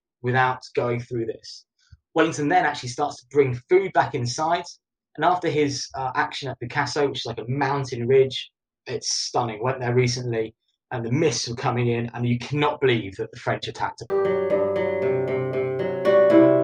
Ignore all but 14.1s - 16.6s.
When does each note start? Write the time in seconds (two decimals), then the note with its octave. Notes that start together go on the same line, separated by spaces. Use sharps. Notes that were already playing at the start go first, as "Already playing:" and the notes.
Already playing: G2 G4
14.25 F#3
14.50 G2
14.76 F#3
15.02 C3
15.28 C3
15.53 C3
15.79 F#3
16.05 G3 F#4
16.30 C3 E4